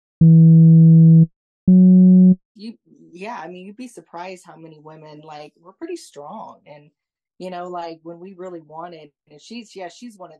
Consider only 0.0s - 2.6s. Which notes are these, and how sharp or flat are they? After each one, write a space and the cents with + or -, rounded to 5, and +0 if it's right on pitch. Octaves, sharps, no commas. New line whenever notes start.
E3 -20
F#3 -10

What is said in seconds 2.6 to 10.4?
you, yeah, I mean, you'd be surprised how many women like we're pretty strong and, you know, like when we really wanted, and she's, yeah, she's one of